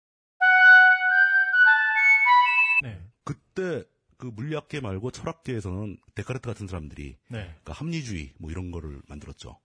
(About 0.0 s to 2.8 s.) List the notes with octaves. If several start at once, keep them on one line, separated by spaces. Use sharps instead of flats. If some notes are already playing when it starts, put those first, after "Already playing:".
F#5
G6
F#6
A5
C#7
B5
E7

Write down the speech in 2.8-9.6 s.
네. 그때 그 물리학계 말고 철학계에서는 데카르트 같은 사람들이 네. 그러니까 합리주의 뭐 이런 거를 만들었죠.